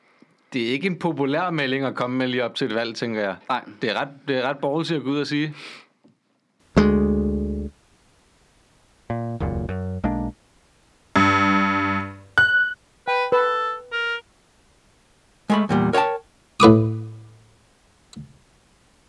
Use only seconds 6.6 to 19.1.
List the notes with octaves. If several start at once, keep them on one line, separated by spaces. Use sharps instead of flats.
D2 G#3
A#2
D#1 C#2 F#2 A#2
F#2
B1 G#3 A#3 D4
G2
F#6
B4 G5
A4 B4
A#4
G#3 A3 B5
E2 A#2 G3
A#4 C#5 F5 G5 A5
A2 B4 D6 D#6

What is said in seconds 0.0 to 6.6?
det er ikke en populær melding at komme med lige op til et valg, tænker jeg. Nej. Det er ret, det er ret borgerligt at gå ud og sige.